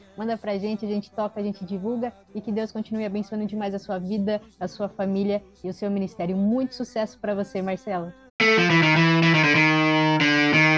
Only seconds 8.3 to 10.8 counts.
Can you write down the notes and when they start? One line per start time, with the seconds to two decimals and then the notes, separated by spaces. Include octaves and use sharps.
8.41 A3
8.57 F3
8.70 E3
8.82 D#3
8.96 E3
9.23 E3
9.34 D#3
9.44 D3
9.55 D#3
10.21 D3
10.54 D#3